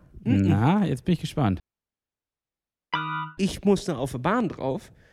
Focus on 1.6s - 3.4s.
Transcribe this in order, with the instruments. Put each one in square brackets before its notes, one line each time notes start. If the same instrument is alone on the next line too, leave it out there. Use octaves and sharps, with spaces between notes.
[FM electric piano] D#3 F6 F#6 [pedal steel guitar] B5 D6 D#6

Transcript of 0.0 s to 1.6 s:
Na, jetzt bin ich gespannt.